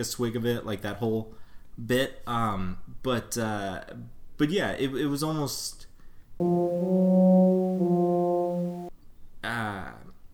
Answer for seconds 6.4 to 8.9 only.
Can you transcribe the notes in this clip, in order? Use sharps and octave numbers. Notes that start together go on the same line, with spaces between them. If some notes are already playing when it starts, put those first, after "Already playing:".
Already playing: F3
F#3
F3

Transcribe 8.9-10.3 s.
Uh,